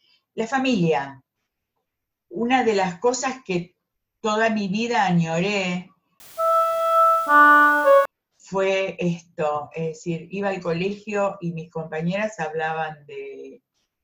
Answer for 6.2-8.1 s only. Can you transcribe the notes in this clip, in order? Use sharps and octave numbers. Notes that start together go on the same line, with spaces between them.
E5
D4
C#5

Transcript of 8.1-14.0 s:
fue esto, es decir, iba al colegio y mis compañeras hablaban de,